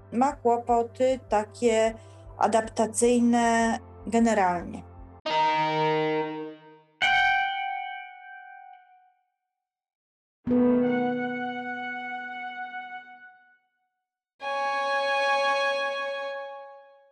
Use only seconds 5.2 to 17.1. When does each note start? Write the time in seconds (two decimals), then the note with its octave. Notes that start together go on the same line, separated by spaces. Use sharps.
5.26 D#4 A#4
7.02 F#5 G5
10.47 D#3 A3 B3 B4
10.87 F#5
14.43 C#5 G#5